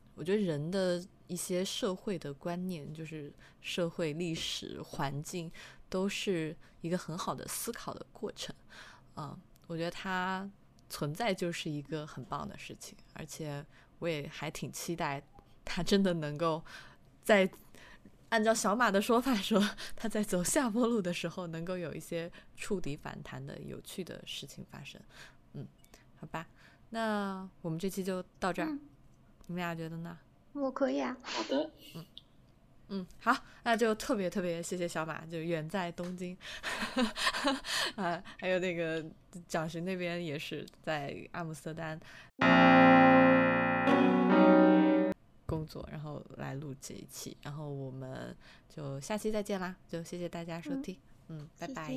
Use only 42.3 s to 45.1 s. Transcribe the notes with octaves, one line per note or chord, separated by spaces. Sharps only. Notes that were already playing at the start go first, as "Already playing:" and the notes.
A#1 C4
F#3 B3 C#4
G3 D#4 C#5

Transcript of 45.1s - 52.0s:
工作，然后来录这一期，然后我们就下期再见啦！就谢谢大家收听，嗯，拜拜，